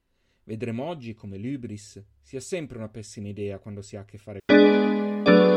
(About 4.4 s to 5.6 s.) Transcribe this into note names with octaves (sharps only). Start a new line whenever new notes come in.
G#3 B3 D4 G#4 D5
F#3 A3 B3 D4 G#4 D5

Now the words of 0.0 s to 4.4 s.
Vedremo oggi come l'ubris sia sempre una pessima idea quando si ha a che fare